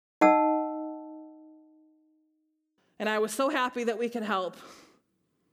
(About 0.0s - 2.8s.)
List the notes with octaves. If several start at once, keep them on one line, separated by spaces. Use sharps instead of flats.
D#4 D#5 F#5 A5 E6